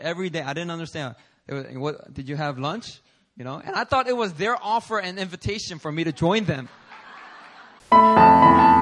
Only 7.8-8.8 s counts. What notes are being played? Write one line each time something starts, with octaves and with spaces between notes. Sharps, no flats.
A3 B5
F2 A5
E2 B5
A5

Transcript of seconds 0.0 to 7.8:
Every day, I didn't understand. Was, what, did you have lunch? You know, and I thought it was their offer and invitation for me to join them.